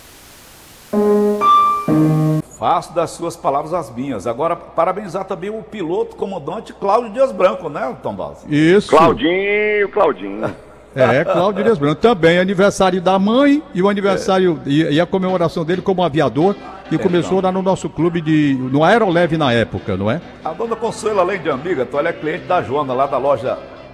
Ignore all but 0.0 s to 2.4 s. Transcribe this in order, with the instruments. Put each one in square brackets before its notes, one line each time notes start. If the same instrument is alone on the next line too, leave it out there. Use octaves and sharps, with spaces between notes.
[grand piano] G#3
D6
D#3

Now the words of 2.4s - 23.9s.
Faço das suas palavras as minhas. Agora, parabenizar também o piloto comandante Cláudio Dias Branco, né, Tom Balsa? Isso. Claudinho, Claudinho. É, Cláudio Dias Branco. Também aniversário da mãe e o aniversário e, e a comemoração dele como aviador, que começou lá no nosso clube de. no Aeroleve na época, não é? A dona Consuelo, além de amiga, então ela é cliente da Joana, lá da loja